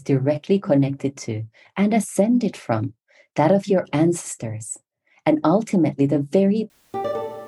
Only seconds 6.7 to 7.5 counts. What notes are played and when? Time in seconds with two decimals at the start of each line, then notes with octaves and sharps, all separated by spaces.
6.94 G4
7.04 D5
7.15 A4